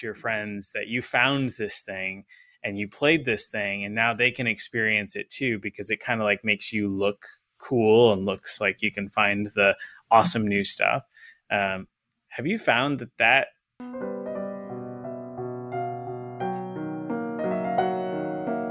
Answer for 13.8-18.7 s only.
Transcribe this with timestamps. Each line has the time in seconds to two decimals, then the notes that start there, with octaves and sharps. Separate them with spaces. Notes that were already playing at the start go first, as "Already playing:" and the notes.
Already playing: B3
13.93 C5
14.01 G3 B4
14.26 D#5
14.35 G3 D5
14.69 B2
15.04 B2 E5
15.38 B2
15.72 B2 F5
16.07 B2
16.40 F#3 G5
16.76 D#3
17.10 A#3
17.39 D#5
17.44 F#3
17.51 E5
17.64 F5
17.78 F#3 F#5
18.13 D#3
18.47 A#3 E5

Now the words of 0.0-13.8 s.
to your friends that you found this thing and you played this thing and now they can experience it too because it kind of like makes you look cool and looks like you can find the awesome new stuff. Um, have you found that that